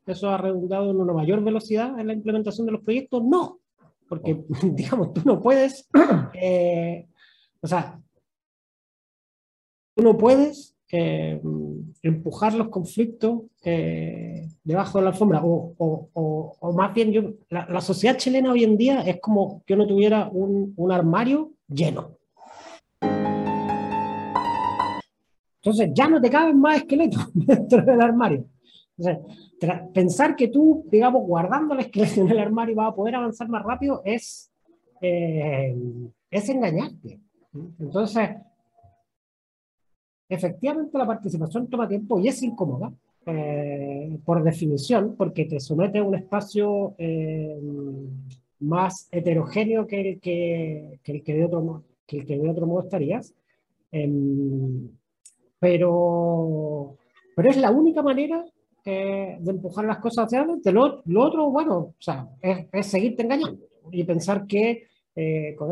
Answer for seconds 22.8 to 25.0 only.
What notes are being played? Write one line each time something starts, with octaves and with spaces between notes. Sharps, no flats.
G2 D#3 G#3 C4 G5
G#5
A5
G#5
A5
B5
A#5
A5
A#5
B5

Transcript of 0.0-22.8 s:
¿Eso ha redundado en una mayor velocidad en la implementación de los proyectos? No, porque, digamos, tú no puedes, eh, o sea, tú no puedes eh, empujar los conflictos eh, debajo de la alfombra, o, o, o, más bien yo, la, la, sociedad chilena hoy en día es como que uno tuviera un, un armario lleno.